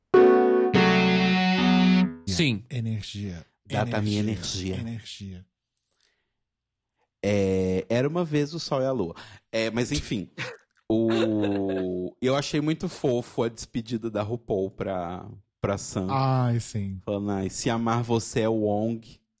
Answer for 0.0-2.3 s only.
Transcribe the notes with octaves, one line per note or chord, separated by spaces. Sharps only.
A3 B3 C#4 F#4
C2 F#3 A3 F#5 C7
E2